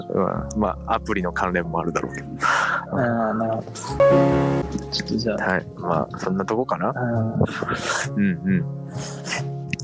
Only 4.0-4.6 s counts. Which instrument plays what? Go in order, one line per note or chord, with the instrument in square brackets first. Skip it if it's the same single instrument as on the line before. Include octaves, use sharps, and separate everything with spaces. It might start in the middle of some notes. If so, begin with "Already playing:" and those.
Already playing: [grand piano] C#2 [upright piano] C#5
[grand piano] C#3 F3 C#4
C#2